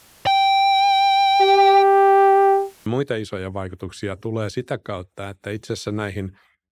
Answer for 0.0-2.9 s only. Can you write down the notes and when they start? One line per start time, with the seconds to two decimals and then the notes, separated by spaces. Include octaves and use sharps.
0.27 G5
1.41 G4